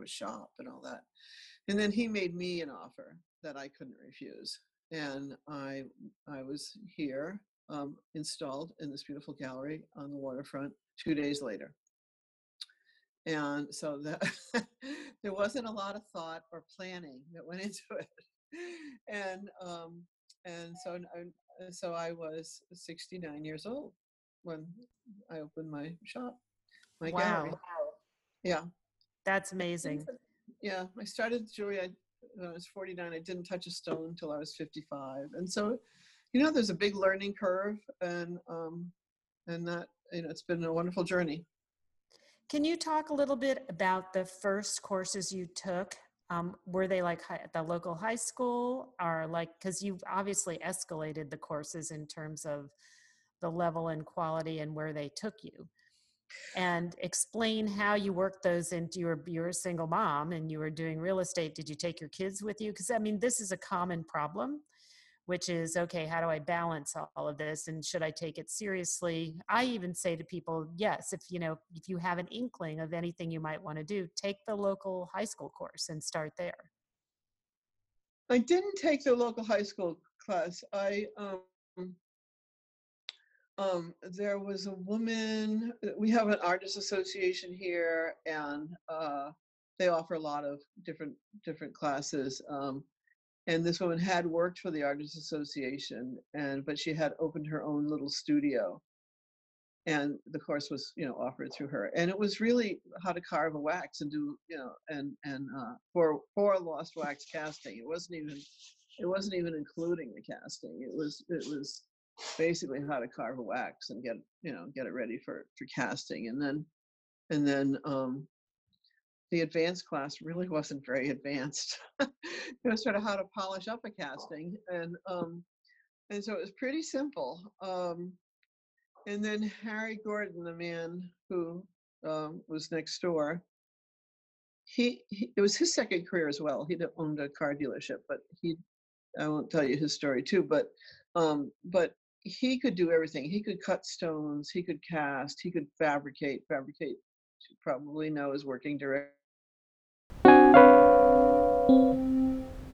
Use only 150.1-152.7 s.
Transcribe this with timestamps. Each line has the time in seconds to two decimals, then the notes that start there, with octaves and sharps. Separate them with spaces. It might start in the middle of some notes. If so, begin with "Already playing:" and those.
150.25 C4 D4 F#4 G#5
150.54 B4 C#5 F5
151.69 C4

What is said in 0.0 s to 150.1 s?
a shop and all that. And then he made me an offer that I couldn't refuse, and I I was here um, installed in this beautiful gallery on the waterfront two days later. And so that there wasn't a lot of thought or planning that went into it. And um, and so so I was 69 years old when I opened my shop, my wow. gallery. Yeah, that's amazing. Yeah, I started jewelry when I was 49. I didn't touch a stone until I was 55, and so you know, there's a big learning curve, and um, and that you know, it's been a wonderful journey. Can you talk a little bit about the first courses you took? Um, were they like at the local high school, or like because you've obviously escalated the courses in terms of the level and quality and where they took you? And explain how you worked those into your you're a single mom and you were doing real estate. Did you take your kids with you? Because i mean this is a common problem which is okay how do i balance all of this and should i take it seriously? I even say to people yes if you know if you have an inkling of anything you might want to do take the local high school course and start there. I didn't take the local high school class. I um um, there was a woman we have an artist association here and uh, they offer a lot of different different classes um, and this woman had worked for the artists association and but she had opened her own little studio. And the course was you know offered through her and it was really how to carve a wax and do you know and and uh, for for lost wax casting it wasn't even it wasn't even including the casting it was it was basically how to carve a wax and get you know get it ready for for casting and then and then um the advanced class really wasn't very advanced. it was sort of how to polish up a casting, and um, and so it was pretty simple. Um, and then Harry Gordon, the man who um, was next door, he, he, it was his second career as well. He owned a car dealership, but he I won't tell you his story too, but um, but he could do everything. He could cut stones, he could cast, he could fabricate. Fabricate, you probably know, is working direct